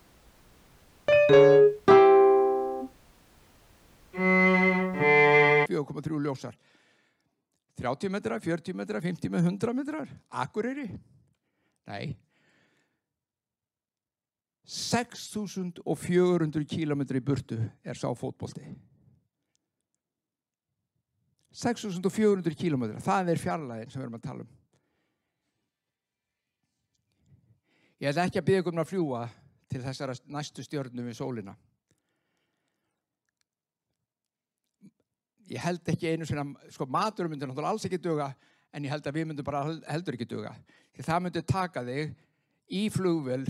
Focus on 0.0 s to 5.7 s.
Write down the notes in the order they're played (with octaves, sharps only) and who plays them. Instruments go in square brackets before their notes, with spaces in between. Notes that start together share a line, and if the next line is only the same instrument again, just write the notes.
[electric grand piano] D5 D#7
[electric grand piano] D3 C#5 [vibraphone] G#4
[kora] C4 E4 G4
[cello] F#3
D3